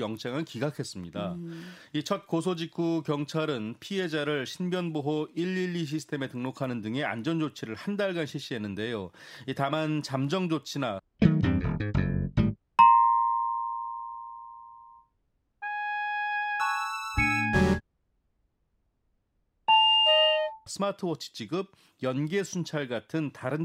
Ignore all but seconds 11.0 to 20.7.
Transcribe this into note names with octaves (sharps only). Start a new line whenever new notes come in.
D#3 F#3 A3
E2 G2 G3 C4
D#1 F2
G#2
F#1 F2
G#1 A2 G3
A#5 C6
G#5
A5 C#6 E6 F#6
A2 D4 G#5 C#7 D#7
E1 D3 F#3 G3 G#6
A5 F7
D#5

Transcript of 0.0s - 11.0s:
영장을 기각했습니다. 음. 이첫 고소 직후 경찰은 피해자를 신변보호 112 시스템에 등록하는 등의 안전 조치를 한 달간 실시했는데요. 이 다만 잠정 조치나